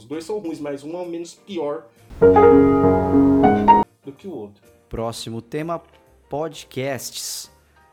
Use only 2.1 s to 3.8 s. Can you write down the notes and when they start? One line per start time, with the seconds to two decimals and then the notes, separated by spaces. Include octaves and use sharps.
2.21 F#2 A#4
2.36 G#4
2.42 A#4
2.51 C#3
2.83 F#2
3.13 C#3
3.43 G#2 F#5
3.68 A#5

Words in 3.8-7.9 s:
do que o outro. Próximo tema: podcasts.